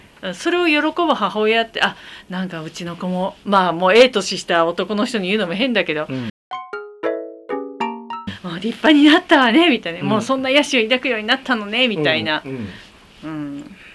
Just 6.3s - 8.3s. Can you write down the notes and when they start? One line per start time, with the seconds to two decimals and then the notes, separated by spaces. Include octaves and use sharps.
6.51 F#5 C6 C#7
6.73 G#4 F6
7.03 E4 A4 B4 C#5 D#5 E5
7.49 C#4 G4 G#4 B4
7.80 A#3 G4 A5 A#5 C#6 D7
8.10 A#5 E6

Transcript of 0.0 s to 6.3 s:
それを喜ぶ母親ってあなんかうちの子もまあもうええ年した男の人に言うのも変だけど、うん。